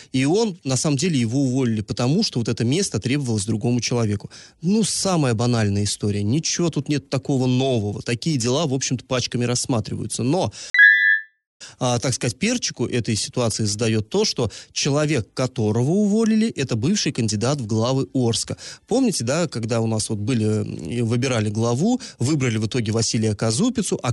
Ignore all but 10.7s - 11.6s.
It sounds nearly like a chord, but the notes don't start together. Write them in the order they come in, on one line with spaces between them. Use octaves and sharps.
B6 G#6 A6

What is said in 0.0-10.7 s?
и он, на самом деле, его уволили потому, что вот это место требовалось другому человеку. Ну, самая банальная история. Ничего тут нет такого нового. Такие дела, в общем-то, пачками рассматриваются Но,